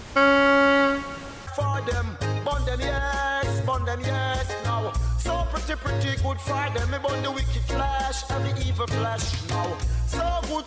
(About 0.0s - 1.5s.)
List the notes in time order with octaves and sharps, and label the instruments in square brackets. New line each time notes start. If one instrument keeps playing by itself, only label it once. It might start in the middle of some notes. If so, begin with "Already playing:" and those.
[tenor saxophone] C#4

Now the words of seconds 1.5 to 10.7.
for them. Bond them, yes, bond them, yes. Now, so pretty, pretty good for them. Me bond the wicked flesh, every evil flesh. Now, so good,